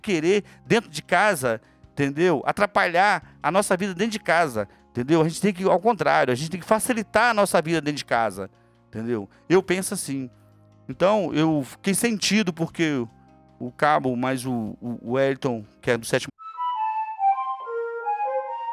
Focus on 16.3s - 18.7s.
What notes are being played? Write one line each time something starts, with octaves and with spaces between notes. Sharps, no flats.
E6
B5
A5
G5
C6
A#4
G#5
C5
A#5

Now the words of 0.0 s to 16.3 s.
querer dentro de casa, entendeu? Atrapalhar a nossa vida dentro de casa, entendeu? A gente tem que, ao contrário, a gente tem que facilitar a nossa vida dentro de casa, entendeu? Eu penso assim. Então, eu fiquei sentido porque o Cabo, mais o, o, Wellington, que é do 7